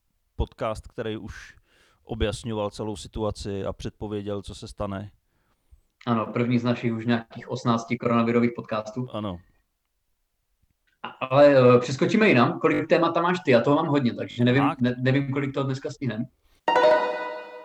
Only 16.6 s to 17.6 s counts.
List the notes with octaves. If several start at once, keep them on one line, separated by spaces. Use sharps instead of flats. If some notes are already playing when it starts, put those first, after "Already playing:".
A#5
B4
D#5
B4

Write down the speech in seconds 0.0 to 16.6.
podcast, který už objasňoval celou situaci a předpověděl, co se stane. Ano, první z našich už nějakých 18 koronavirových podcastů. Ano. Ale uh, přeskočíme jinam. Kolik témat tam máš ty? Já toho mám hodně, takže nevím, ne, nevím kolik toho dneska stihnem.